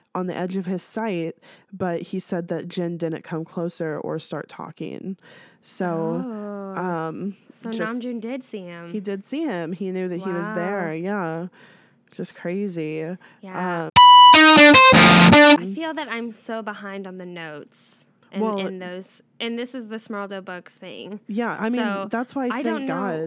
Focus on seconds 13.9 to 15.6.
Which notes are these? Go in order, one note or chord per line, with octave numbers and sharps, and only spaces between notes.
B5
D#4
D4
C5
D2 F3
D4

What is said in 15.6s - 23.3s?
I um, feel that I'm so behind on the notes. And Well- in those and this is the Smeraldo books thing. Yeah, I mean So, that's why I I thank know- Mm-hmm.